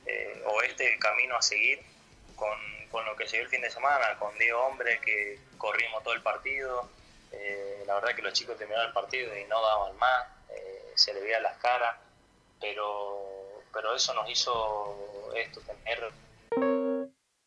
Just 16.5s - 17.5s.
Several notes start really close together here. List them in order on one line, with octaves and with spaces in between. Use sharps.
A#4 C4 C#5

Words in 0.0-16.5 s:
o este es el camino a seguir con, con lo que se el fin de semana, con 10 hombres que corrimos todo el partido. la verdad que los chicos terminaron el partido y no daban más, se le veía las caras, pero pero eso nos hizo esto, tener